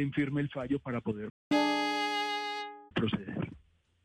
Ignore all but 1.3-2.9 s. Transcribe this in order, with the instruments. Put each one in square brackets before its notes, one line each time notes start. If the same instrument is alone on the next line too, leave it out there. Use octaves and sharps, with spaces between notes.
[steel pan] D4 [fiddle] G#4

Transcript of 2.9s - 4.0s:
proceder.